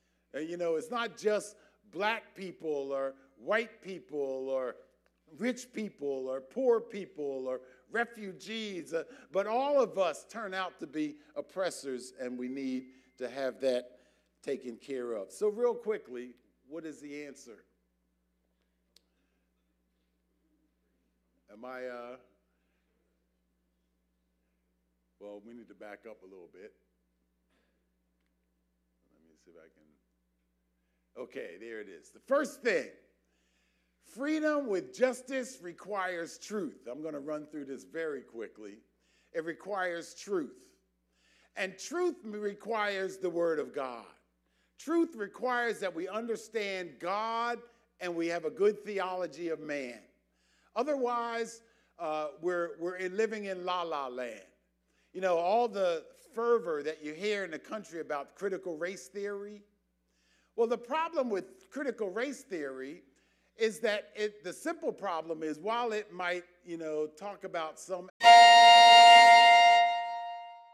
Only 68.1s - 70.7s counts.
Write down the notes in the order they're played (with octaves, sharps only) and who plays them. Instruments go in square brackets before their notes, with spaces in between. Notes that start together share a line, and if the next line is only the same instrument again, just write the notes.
[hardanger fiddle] F5 A#5